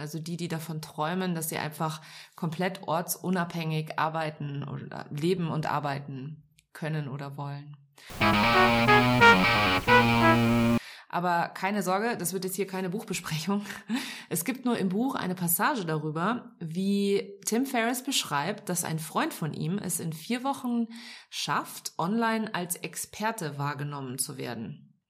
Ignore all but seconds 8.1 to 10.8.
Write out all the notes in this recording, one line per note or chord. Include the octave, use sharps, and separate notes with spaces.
G#2 E4
G#2
A#2
F#4
B2 G#4
G#2 A#4
F#2
A#2
G#2
F#2
A#2 B4
E4